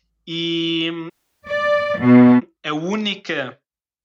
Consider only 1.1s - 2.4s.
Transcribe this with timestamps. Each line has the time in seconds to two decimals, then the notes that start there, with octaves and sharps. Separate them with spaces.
1.47 D5
2.00 B2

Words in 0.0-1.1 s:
e